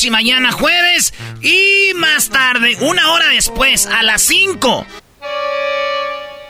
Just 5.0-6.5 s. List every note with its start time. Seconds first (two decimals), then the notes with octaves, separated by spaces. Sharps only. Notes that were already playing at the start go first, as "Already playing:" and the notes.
5.22 C#4 C#5 D5